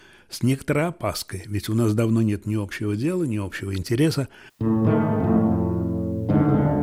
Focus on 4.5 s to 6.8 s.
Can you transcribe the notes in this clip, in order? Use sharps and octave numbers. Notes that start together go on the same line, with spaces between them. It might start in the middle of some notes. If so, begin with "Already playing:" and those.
A2
G#2 D#3 A3
F2 A2
G#1 C#2 G#2 D3
D#1 G#1 D3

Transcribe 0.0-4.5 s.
С некоторой опаской, ведь у нас давно нет ни общего дела, ни общего интереса,